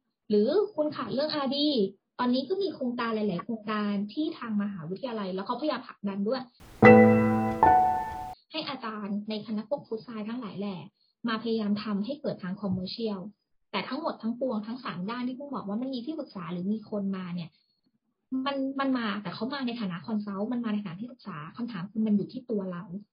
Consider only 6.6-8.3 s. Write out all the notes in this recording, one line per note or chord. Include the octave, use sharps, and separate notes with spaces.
A2 B4 B6 E7
F#5 A5